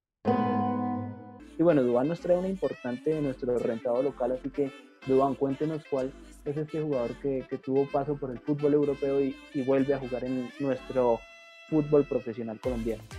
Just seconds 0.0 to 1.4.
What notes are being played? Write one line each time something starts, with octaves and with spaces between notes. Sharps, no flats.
G#2 B3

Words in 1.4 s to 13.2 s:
Y bueno, Dubán nos trae una importante de nuestro rentado local, así que Dubán, cuéntenos cuál es este jugador que, que tuvo paso por el fútbol europeo y, y, vuelve a jugar en nuestro fútbol profesional colombiano.